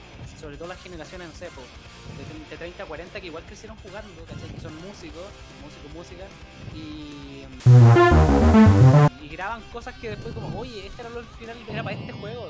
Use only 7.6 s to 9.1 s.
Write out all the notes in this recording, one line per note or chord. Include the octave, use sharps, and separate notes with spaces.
B2
A#2
F4
D#2
C#2
D#2
A3
G2
C3
D3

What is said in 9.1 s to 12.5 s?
y graban cosas que después como, oye, este era lo final, era para este juego,